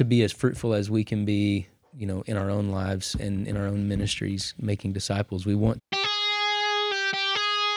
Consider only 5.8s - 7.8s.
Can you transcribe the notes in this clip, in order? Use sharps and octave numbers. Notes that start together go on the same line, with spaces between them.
G4
G#4
G4
G4
G#4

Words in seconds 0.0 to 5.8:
be as fruitful as we can be you know in our own lives and in our own ministries making disciples. We want